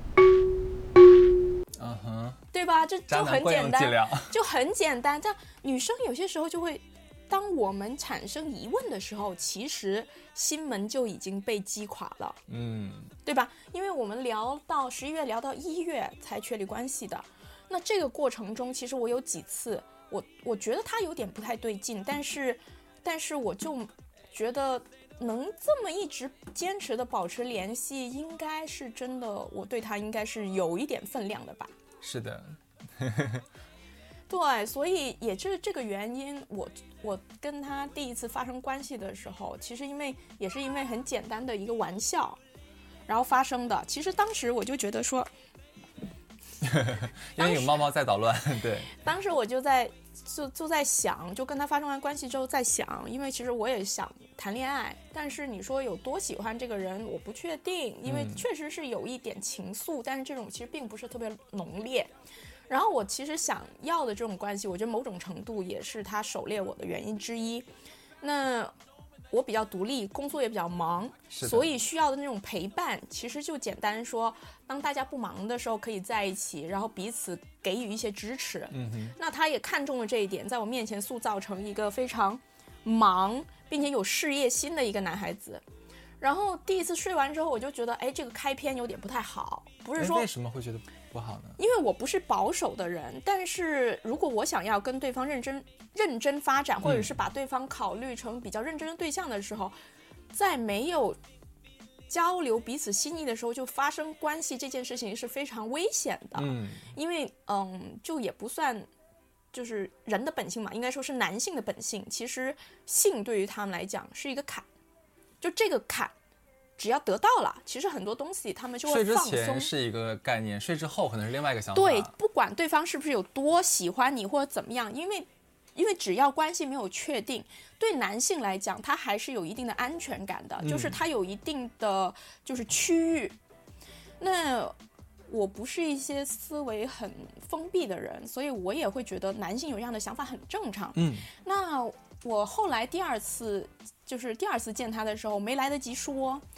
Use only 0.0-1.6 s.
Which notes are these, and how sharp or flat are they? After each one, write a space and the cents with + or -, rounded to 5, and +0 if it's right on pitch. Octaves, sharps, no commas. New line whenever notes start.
F#4 +15
F#4 -40